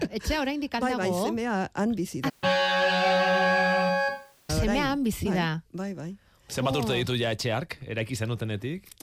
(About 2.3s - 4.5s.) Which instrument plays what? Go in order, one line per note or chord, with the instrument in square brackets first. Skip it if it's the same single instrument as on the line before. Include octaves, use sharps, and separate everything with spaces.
[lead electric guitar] F#3 [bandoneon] C#5 G#5 G6